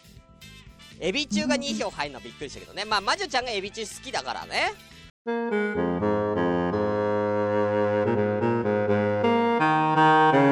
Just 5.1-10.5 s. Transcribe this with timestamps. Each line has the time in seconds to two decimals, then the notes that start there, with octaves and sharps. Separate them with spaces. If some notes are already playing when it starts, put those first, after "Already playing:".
5.27 A#3
5.51 G#3
5.75 F2
6.00 G#2
6.36 F2
6.72 G#2
8.05 A#2
8.16 G#2
8.40 A#2
8.64 G#2
8.88 G#2
9.23 A#3
9.60 D#3
9.96 D#3
10.32 C#3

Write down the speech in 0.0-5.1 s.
エビ中が2票入るのはびっくりしたけどね。まあ、魔女ちゃんがエビ中好きだからね。